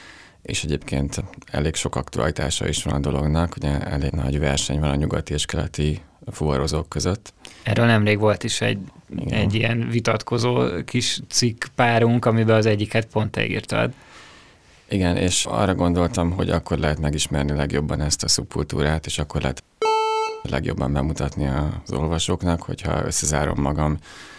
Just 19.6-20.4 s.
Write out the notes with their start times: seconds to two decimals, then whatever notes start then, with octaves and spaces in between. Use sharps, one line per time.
19.82 A4 A5